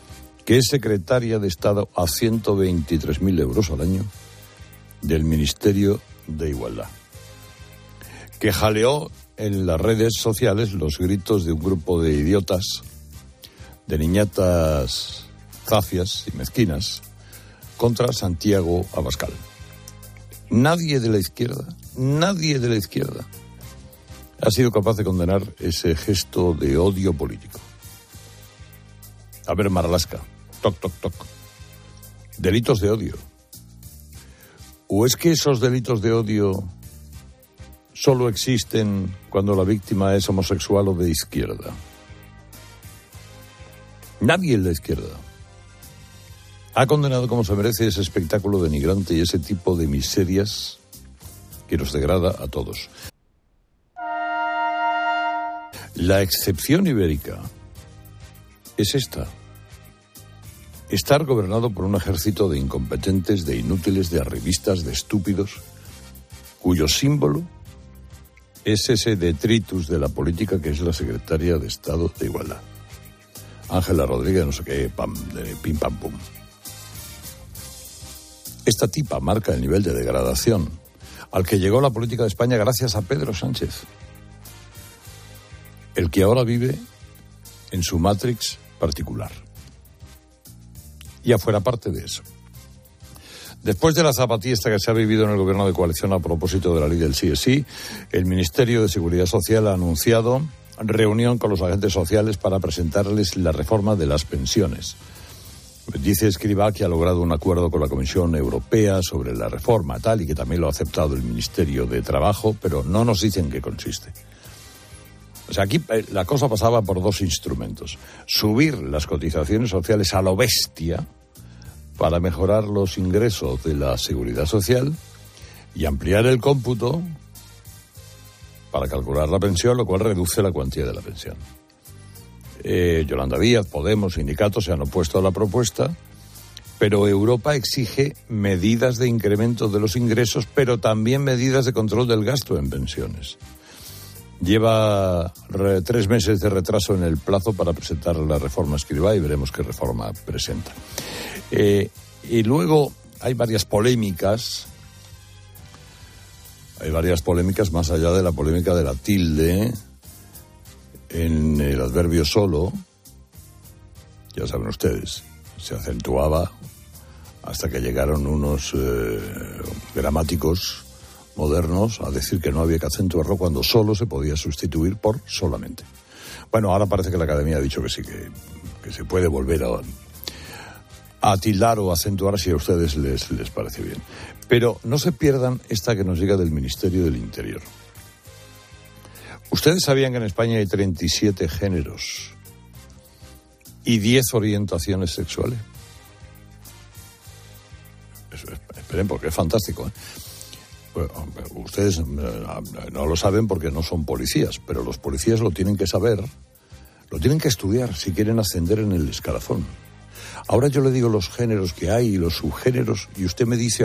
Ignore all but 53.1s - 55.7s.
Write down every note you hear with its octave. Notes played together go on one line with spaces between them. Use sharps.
D#4 F5 A#5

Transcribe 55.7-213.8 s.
La excepción ibérica es esta. Estar gobernado por un ejército de incompetentes, de inútiles, de arribistas, de estúpidos, cuyo símbolo es ese detritus de la política que es la secretaria de Estado de Igualdad. Ángela Rodríguez, no sé qué, pam, de pim pam pum. Esta tipa marca el nivel de degradación al que llegó la política de España gracias a Pedro Sánchez, el que ahora vive en su matrix particular. Y afuera parte de eso. Después de la zapatista que se ha vivido en el gobierno de coalición a propósito de la ley del sí, el Ministerio de Seguridad Social ha anunciado reunión con los agentes sociales para presentarles la reforma de las pensiones. Dice Escriba que ha logrado un acuerdo con la Comisión Europea sobre la reforma tal y que también lo ha aceptado el Ministerio de Trabajo, pero no nos dicen qué consiste. O sea, aquí eh, la cosa pasaba por dos instrumentos. Subir las cotizaciones sociales a lo bestia, para mejorar los ingresos de la seguridad social y ampliar el cómputo para calcular la pensión, lo cual reduce la cuantía de la pensión. Eh, Yolanda Díaz, Podemos, sindicatos se han opuesto a la propuesta, pero Europa exige medidas de incremento de los ingresos, pero también medidas de control del gasto en pensiones. Lleva tres meses de retraso en el plazo para presentar la reforma escriba y veremos qué reforma presenta. Eh, y luego hay varias polémicas. Hay varias polémicas más allá de la polémica de la tilde en el adverbio solo. Ya saben ustedes, se acentuaba hasta que llegaron unos eh, gramáticos modernos a decir que no había que acentuarlo cuando solo se podía sustituir por solamente. Bueno, ahora parece que la Academia ha dicho que sí, que, se puede volver a, a, tildar o acentuar si a ustedes les, parece bien. Pero no se pierdan esta que nos llega del Ministerio del Interior. Ustedes sabían que en España hay 37 géneros y 10 orientaciones sexuales. esperen, porque es fantástico. ¿eh? Ustedes eh, no lo saben porque no son policías, pero los policías lo tienen que saber, lo tienen que estudiar si quieren ascender en el escalafón. Ahora yo le digo los géneros que hay y los subgéneros y usted me dice